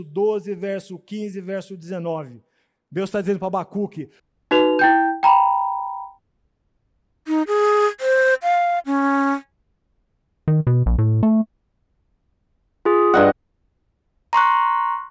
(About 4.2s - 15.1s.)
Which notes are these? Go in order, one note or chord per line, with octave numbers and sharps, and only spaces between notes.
D#4 F#4 B4 F7
E4 G5 G6
G5 A#5 B5
D#4
G#4
C5
F5
C#4
D#3
B2
A#1
A2
A3
F4 G#4
G2 D#5 F#5
A#5 C6 C#6 F#6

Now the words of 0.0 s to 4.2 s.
12, verso 15, verso 19. Deus está dizendo para Abacuque: